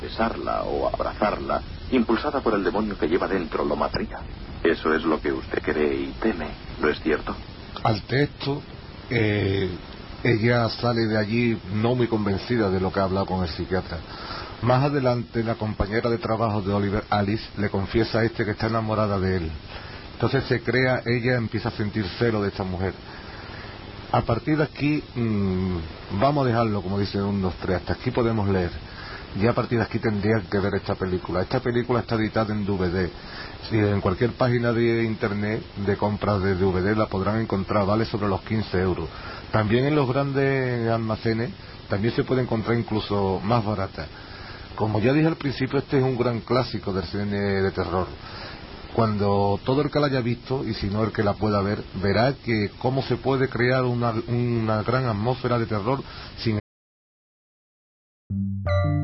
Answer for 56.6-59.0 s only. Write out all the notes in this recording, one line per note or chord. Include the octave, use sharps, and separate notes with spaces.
G2
F#2 D5 F5 B6
D3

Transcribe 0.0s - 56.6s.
besarla o a abrazarla, impulsada por el demonio que lleva dentro, lo mataría. Eso es lo que usted cree y teme, ¿no es cierto? Al texto, eh, ella sale de allí no muy convencida de lo que ha hablado con el psiquiatra. Más adelante, la compañera de trabajo de Oliver Alice le confiesa a este que está enamorada de él. Entonces se crea, ella empieza a sentir celo de esta mujer. A partir de aquí, mmm, vamos a dejarlo, como dice un, dos, tres, hasta aquí podemos leer. Ya a partir de aquí tendrían que ver esta película. Esta película está editada en DVD. Si en cualquier página de internet de compras de DVD la podrán encontrar, vale sobre los 15 euros. También en los grandes almacenes también se puede encontrar incluso más barata. Como ya dije al principio, este es un gran clásico del cine de terror. Cuando todo el que la haya visto, y si no el que la pueda ver, verá que cómo se puede crear una, gran atmósfera de terror sin